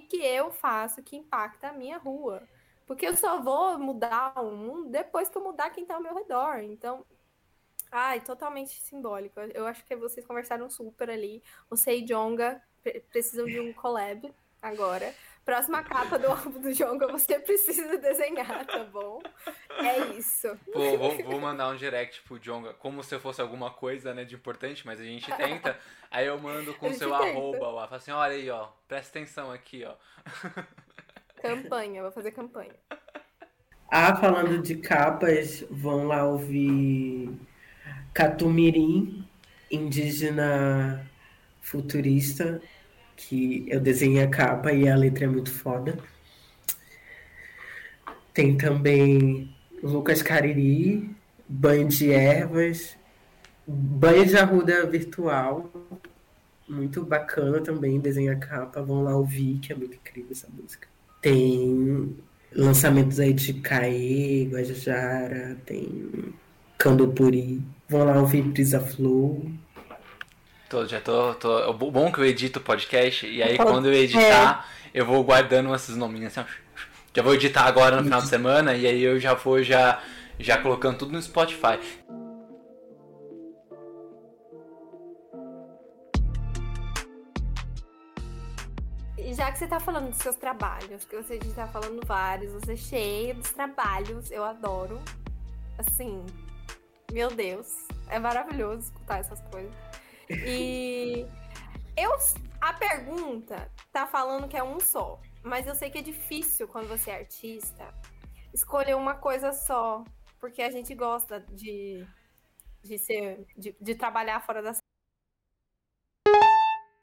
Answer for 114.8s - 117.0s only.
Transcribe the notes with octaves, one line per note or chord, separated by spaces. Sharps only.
G#4
G#5
A5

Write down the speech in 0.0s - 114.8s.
que eu faço que impacta a minha rua? Porque eu só vou mudar o mundo depois que eu mudar quem tá ao meu redor. Então, ai, totalmente simbólico. Eu acho que vocês conversaram super ali. Você e Jonga precisam de um collab agora. Próxima capa do álbum do Jonga você precisa desenhar, tá bom? É isso. Pô, vou, vou, mandar um direct pro Jonga, como se eu fosse alguma coisa, né, de importante, mas a gente tenta. Aí eu mando com seu tenta. arroba lá. Falo assim, olha aí, ó, presta atenção aqui, ó. Campanha, vou fazer campanha. Ah, falando de capas, vão lá ouvir Catumirim, indígena futurista que eu desenhei a capa e a letra é muito foda. Tem também Lucas Cariri, Banho de Ervas, Banho de Arruda Virtual, muito bacana também, desenha a capa, vão lá ouvir, que é muito incrível essa música. Tem lançamentos aí de Caê, Guajajara, tem Candopuri, vão lá ouvir Brisa Flow. Tô, já tô, tô. É bom que eu edito o podcast e aí quando eu editar, é. eu vou guardando esses nominhos assim, Já vou editar agora no final de semana e aí eu já vou já, já colocando tudo no Spotify. já que você tá falando dos seus trabalhos, que você já tá falando vários, você é cheio dos trabalhos, eu adoro. Assim, meu Deus, é maravilhoso escutar essas coisas. E eu a pergunta tá falando que é um só, mas eu sei que é difícil quando você é artista escolher uma coisa só, porque a gente gosta de de ser de, de trabalhar fora das